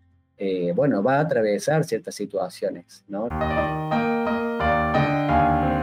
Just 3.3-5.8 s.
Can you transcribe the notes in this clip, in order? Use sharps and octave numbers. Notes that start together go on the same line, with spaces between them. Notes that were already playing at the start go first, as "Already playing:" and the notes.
Already playing: D#2
D#5
D5
D#3 D#5
A#3 D#5 G5
A#3 D#5
D#2 D5 F5
D3 D#5 G5
D#2 F5 G#5
C4